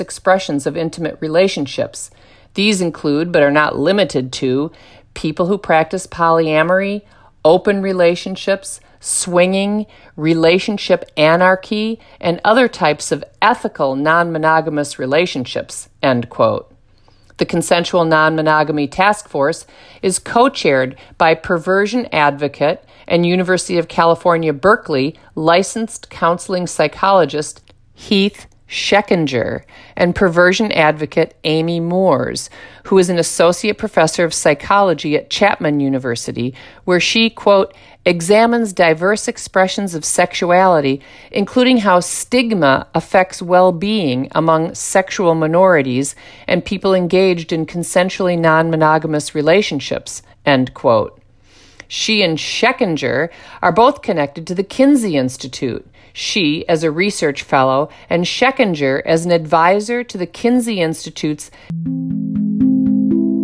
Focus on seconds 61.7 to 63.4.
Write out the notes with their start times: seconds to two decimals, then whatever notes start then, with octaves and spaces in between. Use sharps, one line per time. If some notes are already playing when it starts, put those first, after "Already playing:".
Already playing: E3
61.86 C4
62.10 G#3
62.36 G#3
62.61 C4
62.86 G#3
63.11 E4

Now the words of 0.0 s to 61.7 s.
expressions of intimate relationships. These include, but are not limited to, people who practice polyamory, open relationships, swinging, relationship anarchy, and other types of ethical non monogamous relationships. End quote. The Consensual Non Monogamy Task Force is co chaired by perversion advocate and University of California, Berkeley licensed counseling psychologist Heath Schechinger and perversion advocate Amy Moores, who is an associate professor of psychology at Chapman University, where she, quote, examines diverse expressions of sexuality, including how stigma affects well being among sexual minorities and people engaged in consensually non monogamous relationships, end quote. She and Schechinger are both connected to the Kinsey Institute. She as a research fellow, and Schechinger as an advisor to the Kinsey Institute's